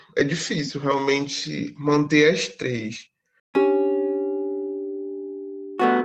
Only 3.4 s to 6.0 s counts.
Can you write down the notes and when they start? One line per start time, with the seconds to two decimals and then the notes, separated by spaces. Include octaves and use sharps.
3.55 C#4 D4 G4
5.79 A3 B3 F#4